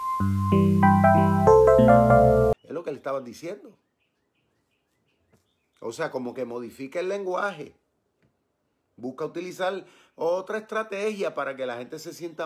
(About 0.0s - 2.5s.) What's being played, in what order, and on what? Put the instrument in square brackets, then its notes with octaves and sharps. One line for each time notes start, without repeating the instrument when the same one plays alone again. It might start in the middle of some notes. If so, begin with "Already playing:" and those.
Already playing: [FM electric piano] C6
G2
E3 G3
G2 G5 B5
E5 G5
E3 G3
C2 A4 C5
C5 E5
B2 A3
D5 F5
C2 D5 F5